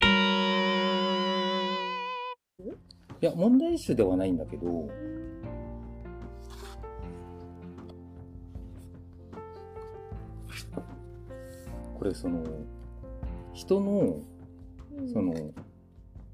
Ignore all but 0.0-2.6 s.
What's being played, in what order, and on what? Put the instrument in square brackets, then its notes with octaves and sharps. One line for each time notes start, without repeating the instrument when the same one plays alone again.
[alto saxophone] F#3 [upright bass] G3 [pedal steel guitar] A#4 [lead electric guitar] B4